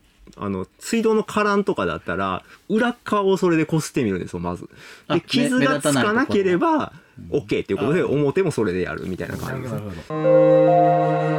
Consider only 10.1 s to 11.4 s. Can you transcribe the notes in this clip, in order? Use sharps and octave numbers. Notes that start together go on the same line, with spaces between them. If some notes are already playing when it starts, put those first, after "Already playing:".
Already playing: D#3 C6
C5
F5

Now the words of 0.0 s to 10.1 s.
あの、水道のカランとかだったら、裏側をそれでこすってみるんですよ、まず。あで、傷がつかなければ、OK っていうことで、あ表もそれでやるみたいなな感じです。